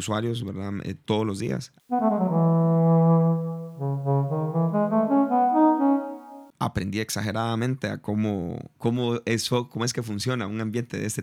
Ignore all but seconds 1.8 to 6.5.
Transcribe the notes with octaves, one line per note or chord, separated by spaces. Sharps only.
B3
A3
G#3
F#3
E3
C#3
C#3
D#3
E3
G#3
A3
C#4
B3
D#4
C#4